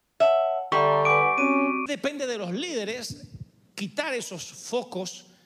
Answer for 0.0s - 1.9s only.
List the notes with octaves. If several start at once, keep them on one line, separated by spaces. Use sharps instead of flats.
C#5 E5 F#5 A5
D3 G3 E5 A#5 C6 C#6
B4 F#5 G#5 D6 D7
C4 C#4 F#4 D#7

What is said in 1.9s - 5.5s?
depende de los líderes quitar esos focos